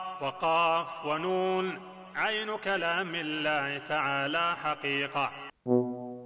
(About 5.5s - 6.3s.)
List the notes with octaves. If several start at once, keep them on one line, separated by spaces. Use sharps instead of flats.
B2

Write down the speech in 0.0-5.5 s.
وقاف ونون عين كلام الله تعالى حقيقة